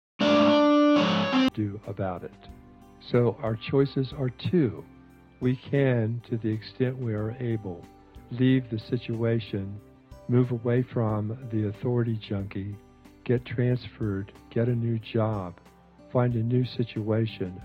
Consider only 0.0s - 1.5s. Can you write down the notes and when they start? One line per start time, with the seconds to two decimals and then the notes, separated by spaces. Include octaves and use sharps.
0.21 G#2 F3 A3 D4 D5
0.96 G#2 F3 C#5
1.33 C4 C5